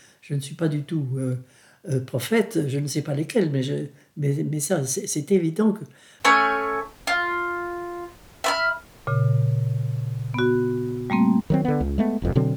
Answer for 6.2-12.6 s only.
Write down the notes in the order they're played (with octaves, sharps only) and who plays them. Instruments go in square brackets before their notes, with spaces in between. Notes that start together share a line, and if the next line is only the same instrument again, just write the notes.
[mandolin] A3 C#4 C#5 G#5
F4
E5 B5 F6
[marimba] A#2 C#3
B3 F#4
G3 A3 A#3 C4
[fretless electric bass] D#3 F#3 C4
D3 B3
C#2
G#3 A3 B3
E1 C2 F2 B2
B2 D3 F#3 C4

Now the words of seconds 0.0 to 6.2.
Je ne suis pas du tout euh, prophètes, je ne sais pas lesquels, mais, mais, ça, c'est évident que